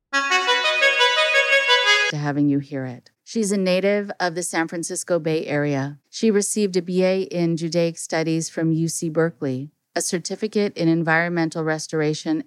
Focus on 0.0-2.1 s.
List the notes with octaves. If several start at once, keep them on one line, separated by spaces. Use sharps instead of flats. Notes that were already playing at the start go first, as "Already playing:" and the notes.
C#4
F#4
B4
D#5
C#5
B4
D#5
C#5
C#5
B4
G#4